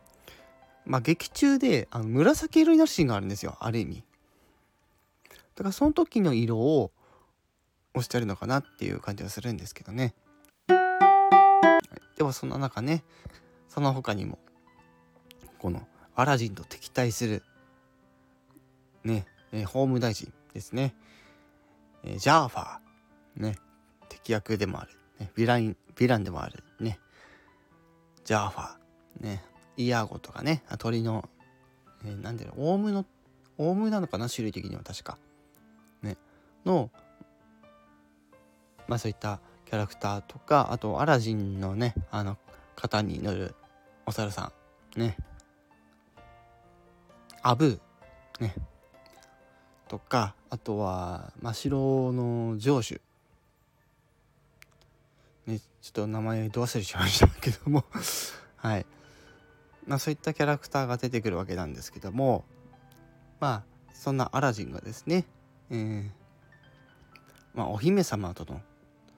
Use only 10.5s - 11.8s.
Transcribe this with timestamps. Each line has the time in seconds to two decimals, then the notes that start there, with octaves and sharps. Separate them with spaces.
10.69 F#4
11.01 G4
11.32 G4
11.63 E4